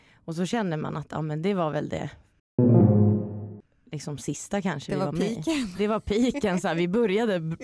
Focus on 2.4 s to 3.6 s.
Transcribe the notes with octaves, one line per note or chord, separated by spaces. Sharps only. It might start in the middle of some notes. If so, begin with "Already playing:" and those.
B2
A2
A#2
F3
G#2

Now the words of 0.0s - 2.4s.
Och så kände man att ja, men det var väl det